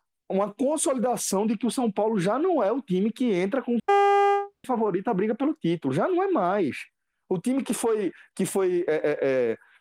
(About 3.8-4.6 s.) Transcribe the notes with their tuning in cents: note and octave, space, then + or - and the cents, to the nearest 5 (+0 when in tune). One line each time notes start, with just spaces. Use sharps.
G4 +45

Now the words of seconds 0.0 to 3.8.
uma consolidação de que o São Paulo já não é o time que entra como